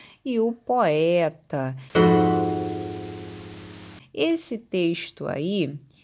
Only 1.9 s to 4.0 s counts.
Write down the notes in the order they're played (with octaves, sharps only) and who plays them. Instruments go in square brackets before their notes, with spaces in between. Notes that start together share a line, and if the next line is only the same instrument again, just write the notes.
[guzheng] F2 G#2 F#4 E5 B5 C6